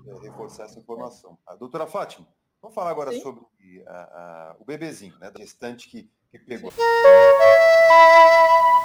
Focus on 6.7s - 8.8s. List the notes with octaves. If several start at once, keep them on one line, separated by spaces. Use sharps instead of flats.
A#4
C#5
E5
B5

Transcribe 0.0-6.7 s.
é, reforçar essa informação. A doutora Fátima, vamos falar agora Sim. sobre a, a, o bebezinho, né, da gestante que, que pegou